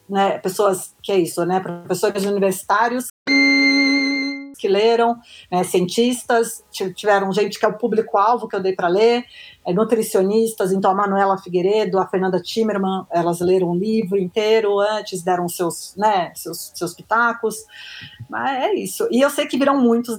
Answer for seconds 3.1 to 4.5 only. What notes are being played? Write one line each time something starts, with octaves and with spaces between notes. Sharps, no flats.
C#4 C7